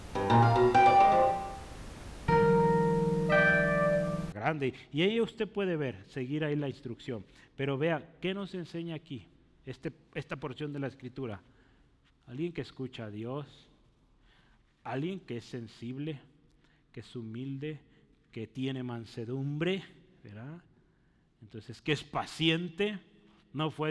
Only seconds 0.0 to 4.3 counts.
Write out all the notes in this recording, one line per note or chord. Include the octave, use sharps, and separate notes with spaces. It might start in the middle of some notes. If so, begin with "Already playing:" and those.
G2
A#2
F5
B2
G5
D5
G#3
F3
D#3 F3 G3 A#4
D5 E5 G5